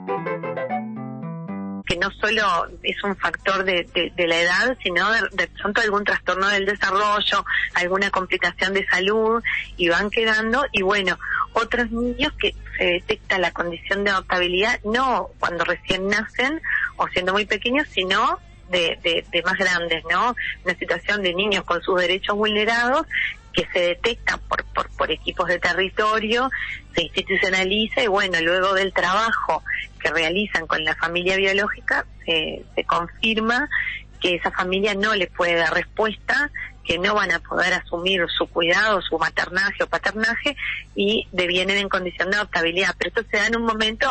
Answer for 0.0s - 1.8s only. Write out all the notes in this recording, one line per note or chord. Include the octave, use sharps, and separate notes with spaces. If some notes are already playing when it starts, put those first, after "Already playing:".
Already playing: F#2
G4 B4
E3
A4 C5
B2 A4 C5
C5 E5
A3 D5 F#5
C3
E3
G2